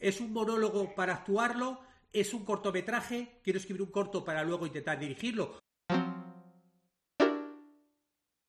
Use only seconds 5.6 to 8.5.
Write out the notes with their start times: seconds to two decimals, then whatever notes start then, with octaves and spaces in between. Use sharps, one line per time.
5.90 F3 F#3 C4
7.20 D4 E4 F#4 G4 A#4